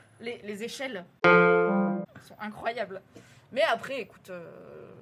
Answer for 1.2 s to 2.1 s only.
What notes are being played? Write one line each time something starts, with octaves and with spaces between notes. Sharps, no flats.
F3 A4
G3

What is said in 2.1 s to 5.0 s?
sont incroyables. Mais après, écoute, euh,